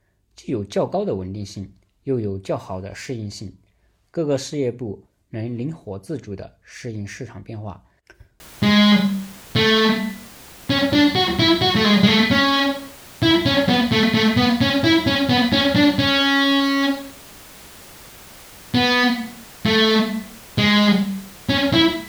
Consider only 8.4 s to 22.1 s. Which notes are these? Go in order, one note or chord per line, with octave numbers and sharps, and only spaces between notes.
G#3
A3
C#4
D4
F#4
E4
F#4
A3
G#3
G#3
A3
C#4
E4
C#4
B3
A3
A3
B3
C#4
E4
C#4
B3
C#4
D4
C#4
B3
A3
G#3
C#4
E4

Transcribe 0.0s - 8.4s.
既有较高的稳定性，又有较好的适应性。各个事业部能灵活自主的适应市场变化，